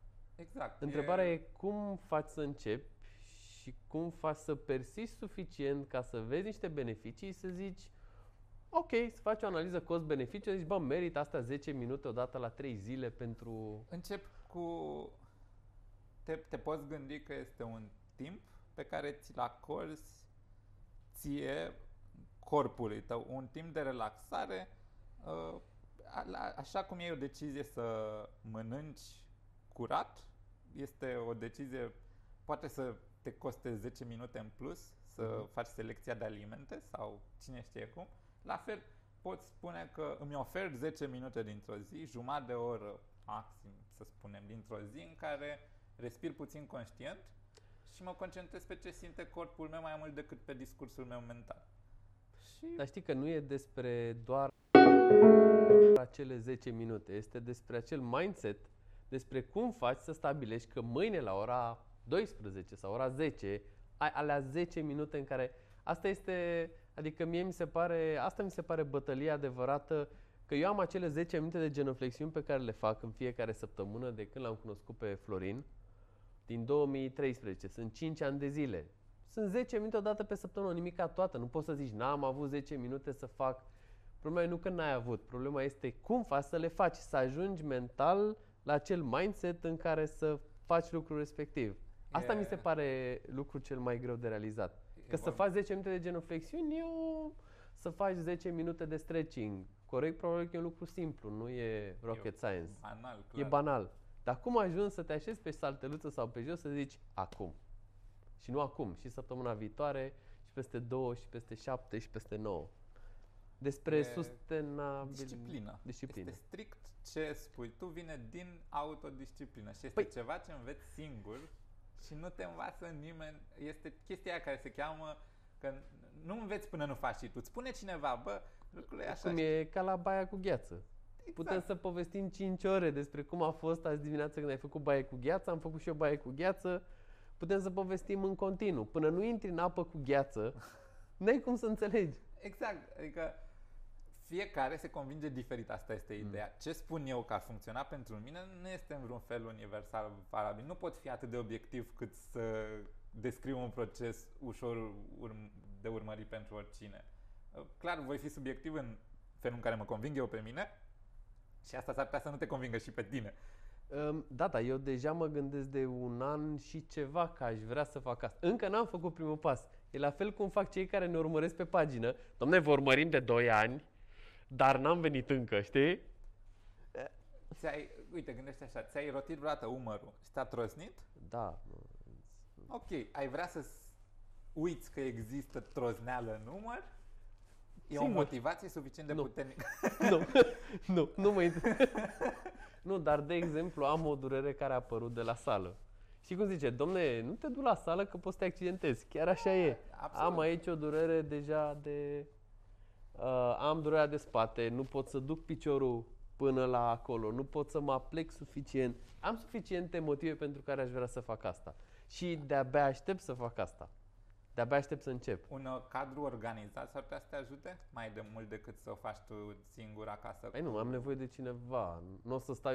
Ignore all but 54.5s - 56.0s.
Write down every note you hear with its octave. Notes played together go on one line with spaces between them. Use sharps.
F#4
F#4
G#3
A3
G#3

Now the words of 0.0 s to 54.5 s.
Exact. Întrebarea e cum faci să începi și cum faci să persisti suficient ca să vezi niște beneficii și să zici ok, să faci o analiză cost-beneficiu, zici, bă, merită asta 10 minute odată la 3 zile pentru... Încep cu... Te, te poți gândi că este un timp pe care ți-l acorzi ție corpului tău, un timp de relaxare, uh, a- la- așa cum iei o decizie să mănânci curat, este o decizie, poate să te coste 10 minute în plus să Mhm. faci selecția de alimente sau cine știe cum. La fel, poți spune că îmi ofer 10 minute dintr-o zi, jumătate de oră maxim, să spunem, dintr-o zi în care respir puțin conștient și mă concentrez pe ce simte corpul meu mai mult decât pe discursul meu mental. Și Dar știi că nu e despre doar